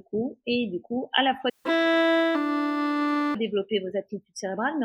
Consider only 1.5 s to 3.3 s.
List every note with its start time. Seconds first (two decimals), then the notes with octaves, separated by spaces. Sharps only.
1.66 E4
2.35 D4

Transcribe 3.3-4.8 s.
développer vos aptitudes cérébrales mais